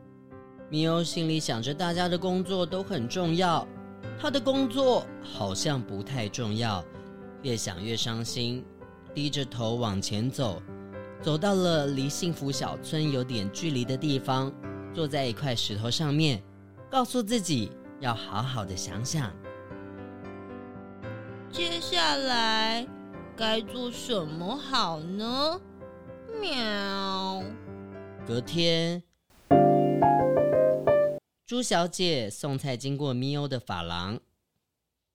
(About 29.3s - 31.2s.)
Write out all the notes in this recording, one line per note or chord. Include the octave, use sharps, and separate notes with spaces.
D3 G3 C4 F4 D5 F5
F5 G#5
C5
D5
C5 D#5
D5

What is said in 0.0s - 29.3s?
米欧心里想着，大家的工作都很重要，他的工作好像不太重要，越想越伤心，低着头往前走。走到了离幸福小村有点距离的地方，坐在一块石头上面，告诉自己要好好的想想，接下来该做什么好呢？喵。隔天，